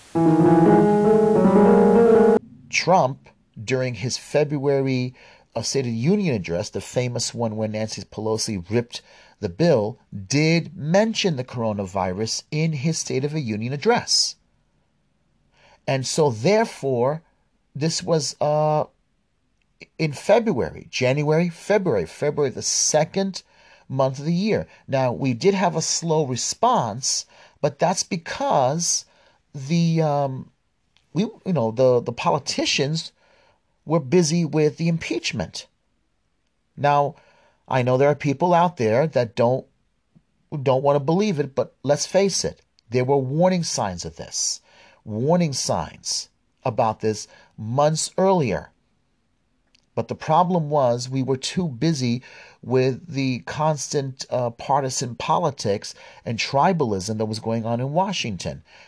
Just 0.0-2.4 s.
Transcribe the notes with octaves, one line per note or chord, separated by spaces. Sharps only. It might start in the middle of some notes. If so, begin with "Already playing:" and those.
E3
D#3
F3
E3
G#3
A3
F#3
G3
G#3
A#3
A#3
A3
G#3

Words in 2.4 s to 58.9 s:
Trump during his February uh, State of the Union address, the famous one where Nancy Pelosi ripped the bill, did mention the coronavirus in his State of the Union address. And so, therefore, this was uh, in February, January, February, February, the second month of the year. Now, we did have a slow response, but that's because the um, we you know the the politicians were busy with the impeachment. Now, I know there are people out there that don't don't want to believe it, but let's face it, there were warning signs of this. Warning signs about this months earlier. But the problem was we were too busy with the constant uh, partisan politics and tribalism that was going on in Washington.